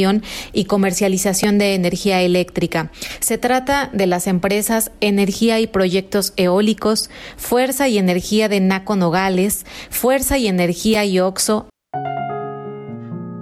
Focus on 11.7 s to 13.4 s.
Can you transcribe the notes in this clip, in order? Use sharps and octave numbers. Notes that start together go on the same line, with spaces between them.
C#3 F#5
F5
G#3 F5
G#4
C#3
G#3
A#2
F3 G#3